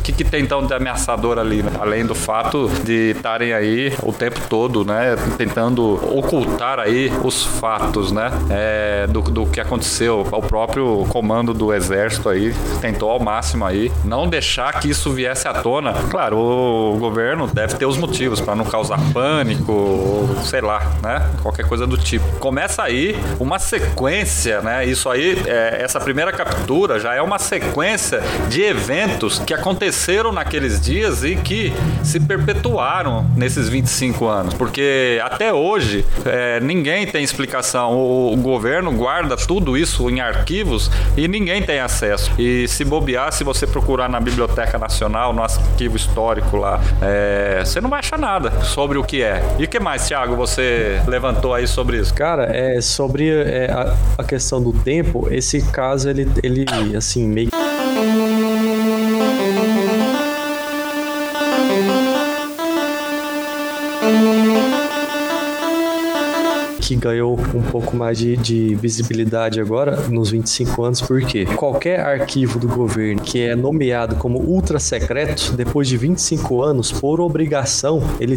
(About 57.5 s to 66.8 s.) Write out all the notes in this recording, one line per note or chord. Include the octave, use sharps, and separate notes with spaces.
E4
D4
C4
A3
C4
G3
A3
G3
A3
C4
D4
D4
C4
G3
C4
D4
E4
D4
A3
C4
D4
D4
D4
E4
D4
E4
D4
E4
E4
D4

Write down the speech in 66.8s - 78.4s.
que ganhou um pouco mais de, de visibilidade agora nos 25 anos, porque qualquer arquivo do governo que é nomeado como ultra secreto, depois de 25 anos, por obrigação, ele